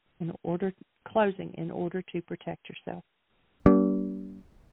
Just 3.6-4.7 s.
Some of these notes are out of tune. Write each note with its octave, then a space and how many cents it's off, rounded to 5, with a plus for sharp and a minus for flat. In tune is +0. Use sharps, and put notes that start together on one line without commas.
G3 -40 A#3 +30 D4 -35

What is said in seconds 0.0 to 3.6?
in order closing in order to protect yourself.